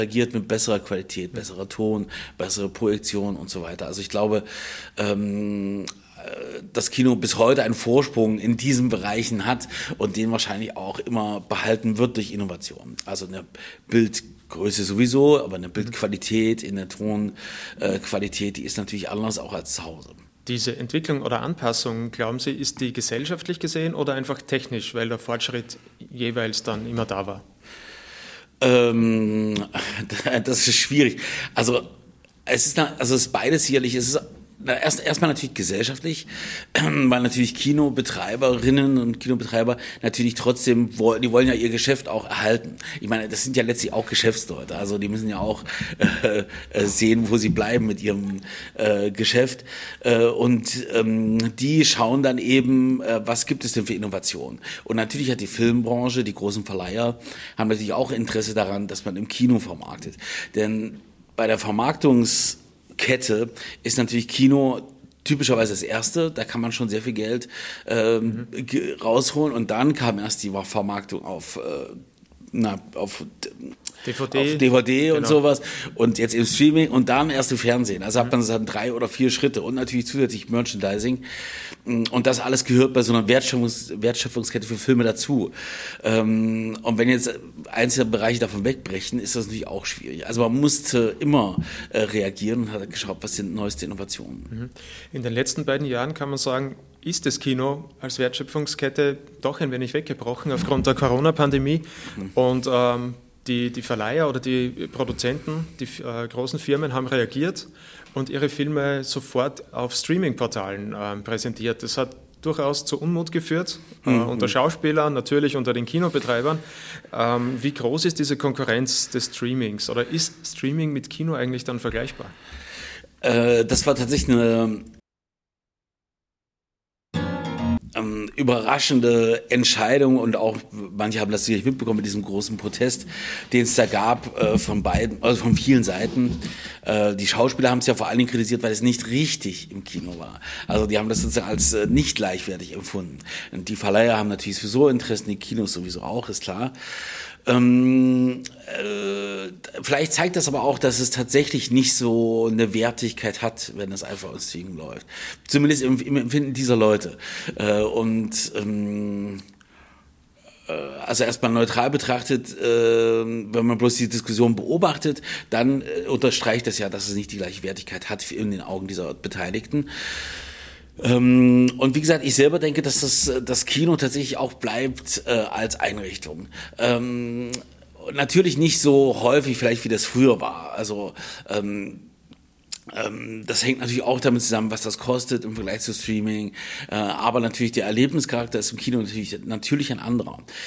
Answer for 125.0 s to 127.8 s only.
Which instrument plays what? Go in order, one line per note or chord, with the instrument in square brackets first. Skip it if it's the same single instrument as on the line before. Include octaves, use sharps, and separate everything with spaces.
[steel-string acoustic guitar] F3 B3 C#4 D4
C4 A#4
F2 C3 A#3 D#5 A#5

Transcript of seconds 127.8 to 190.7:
ähm, überraschende Entscheidung und auch manche haben das sicherlich mitbekommen mit diesem großen Protest, den es da gab äh, von beiden, also von vielen Seiten. Äh, die Schauspieler haben es ja vor allen Dingen kritisiert, weil es nicht richtig im Kino war. Also die haben das sozusagen als äh, nicht gleichwertig empfunden. Und die Verleiher haben natürlich sowieso Interessen, die Kinos sowieso auch, ist klar. Ähm, äh, vielleicht zeigt das aber auch, dass es tatsächlich nicht so eine Wertigkeit hat, wenn das einfach aus Streaming läuft. Zumindest im, im Empfinden dieser Leute. Äh, und ähm, äh, also erstmal neutral betrachtet, äh, wenn man bloß die Diskussion beobachtet, dann äh, unterstreicht das ja, dass es nicht die gleiche Wertigkeit hat in den Augen dieser Beteiligten. Ähm, und wie gesagt, ich selber denke, dass das, das Kino tatsächlich auch bleibt als Einrichtung. Natürlich nicht so häufig vielleicht, wie das früher war. Also ähm, ähm, das hängt natürlich auch damit zusammen, was das kostet im Vergleich zu Streaming. Äh, aber natürlich der Erlebnischarakter ist im Kino natürlich, natürlich ein anderer.